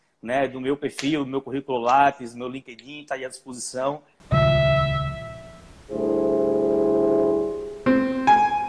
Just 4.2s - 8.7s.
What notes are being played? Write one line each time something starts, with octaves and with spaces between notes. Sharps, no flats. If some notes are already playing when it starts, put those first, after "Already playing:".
D#1 C#2 F3 E5
D2 A2 G3 E4 G#4 C5
C4
G#5